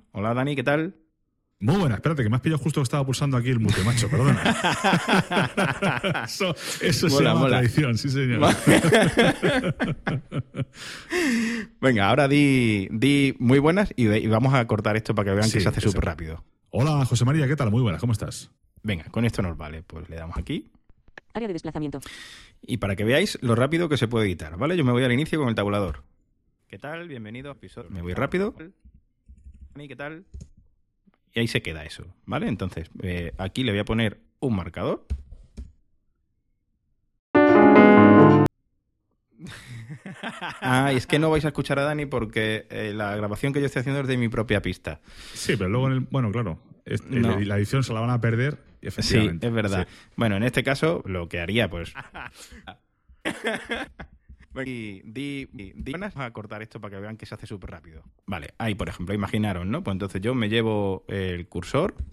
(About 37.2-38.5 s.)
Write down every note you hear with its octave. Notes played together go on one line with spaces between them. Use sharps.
D4 F#4
F4
G#3
C#4
G#3 B3
C#4
G#2
D4
D3 F4